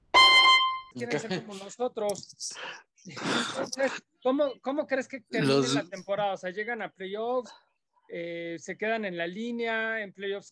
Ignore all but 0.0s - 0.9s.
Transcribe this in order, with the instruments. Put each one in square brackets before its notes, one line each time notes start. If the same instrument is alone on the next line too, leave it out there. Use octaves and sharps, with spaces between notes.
[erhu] C6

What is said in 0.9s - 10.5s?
quieren ser como nosotros. Entonces, ¿cómo, ¿cómo, crees que termine la temporada? O sea, llegan a playoffs, eh, se quedan en la línea, en playoffs,